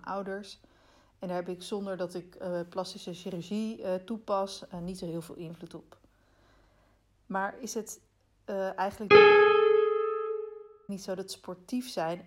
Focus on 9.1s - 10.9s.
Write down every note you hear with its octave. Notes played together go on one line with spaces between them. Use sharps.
G#4 A4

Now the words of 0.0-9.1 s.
ouders. En daar heb ik zonder dat ik uh, plastische chirurgie uh, toepas niet zo heel veel invloed op. Maar is het eigenlijk